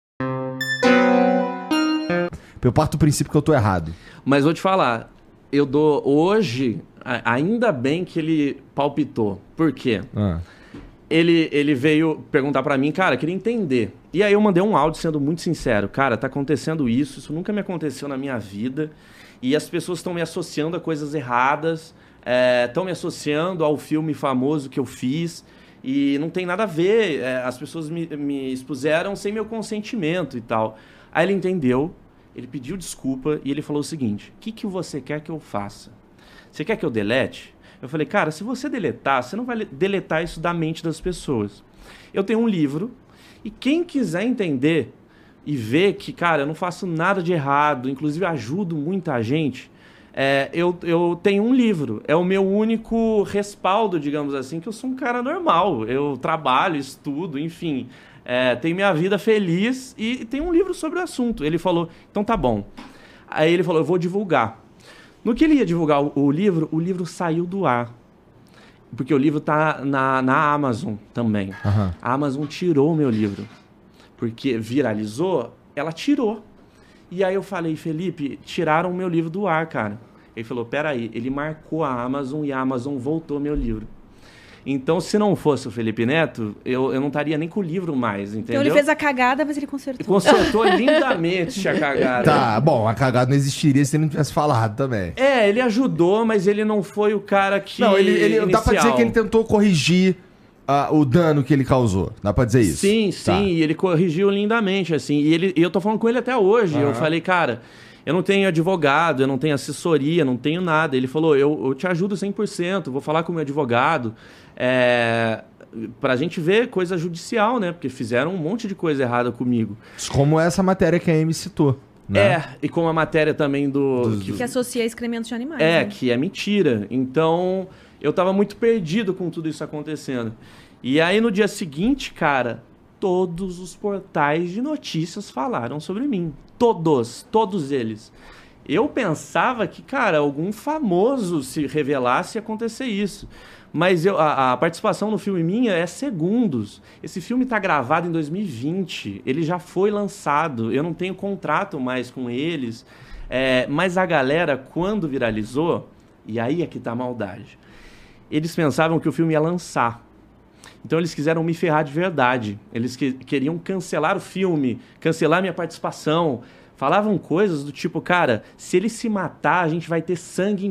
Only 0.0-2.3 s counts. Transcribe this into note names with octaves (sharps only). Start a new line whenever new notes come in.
C3
A6
F#3 B3 C4 B4
D#4 F6
F3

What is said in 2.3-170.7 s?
eu, parto do princípio que eu tô errado. Mas vou te falar, eu dou hoje, ainda bem que ele palpitou. Por quê? Ah, ele, ele veio perguntar pra mim, cara, queria entender. E aí eu mandei um áudio sendo muito sincero. Cara, tá acontecendo isso, isso nunca me aconteceu na minha vida. E as pessoas estão me associando a coisas erradas, estão me associando ao filme famoso que eu fiz. E não tem nada a ver, é, as pessoas me, me expuseram sem meu consentimento e tal. Aí ele entendeu, ele pediu desculpa e ele falou o seguinte: O que, que você quer que eu faça? Você quer que eu delete? Eu falei, cara, se você deletar, você não vai le- deletar isso da mente das pessoas. Eu tenho um livro e quem quiser entender e ver que, cara, eu não faço nada de errado, inclusive ajudo muita gente, é, eu, eu tenho um livro. É o meu único respaldo, digamos assim, que eu sou um cara normal. Eu trabalho, estudo, enfim. É, tenho minha vida feliz e tem um livro sobre o assunto. Ele falou, então tá bom. Aí ele falou, eu vou divulgar. No que ele ia divulgar o, o livro, o livro saiu do ar. Porque o livro tá na, na Amazon também. aham. A Amazon tirou o meu livro. Porque viralizou, ela tirou. E aí eu falei, Felipe, tiraram o meu livro do ar, cara. Ele falou, peraí, ele marcou a Amazon e a Amazon voltou meu livro. Então, se não fosse o Felipe Neto, eu, eu não estaria nem com o livro mais, entendeu? Então ele fez a cagada, mas ele consertou. consertou lindamente a cagada. Tá, bom, a cagada não existiria se ele não tivesse falado também. É, ele ajudou, mas ele não foi o cara que. Não, ele, ele dá pra dizer que ele tentou corrigir ah, o dano que ele causou. Dá pra dizer isso? Sim, Tá. sim, e ele corrigiu lindamente, assim. E, ele, e eu tô falando com ele até hoje. Eu falei, cara, eu não tenho advogado, eu não tenho assessoria, não tenho nada. Ele falou, eu, eu te ajudo 100%, vou falar com o meu advogado. É, pra gente ver coisa judicial, né? Porque fizeram um monte de coisa errada comigo. Como essa matéria que a Amy citou. Né? É, e com a matéria também do... que Que associa excrementos de animais. É, né? que é mentira. Então, eu tava muito perdido com tudo isso acontecendo. E aí, no dia seguinte, cara, todos os portais de notícias falaram sobre mim. Todos, todos eles. Eu pensava que, cara, algum famoso se revelasse ia acontecer isso. Mas eu, a, a participação no filme minha é segundos. Esse filme está gravado em 2020. Ele já foi lançado. Eu não tenho contrato mais com eles. É, mas a galera, quando viralizou, e aí é que tá a maldade. Eles pensavam que o filme ia lançar. Então eles quiseram me ferrar de verdade. Eles que- queriam cancelar o filme, cancelar minha participação. Falavam coisas do tipo, cara, se ele se matar, a gente vai ter sangue em